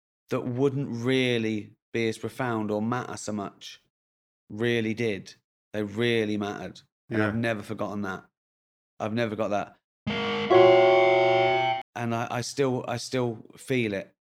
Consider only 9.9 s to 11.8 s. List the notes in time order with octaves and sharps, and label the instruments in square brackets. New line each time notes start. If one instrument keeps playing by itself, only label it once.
[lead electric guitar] G#3 A#4
[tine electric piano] F4 F#4 C#5 [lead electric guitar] E5 G5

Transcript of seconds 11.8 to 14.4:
And I, I still I still feel it.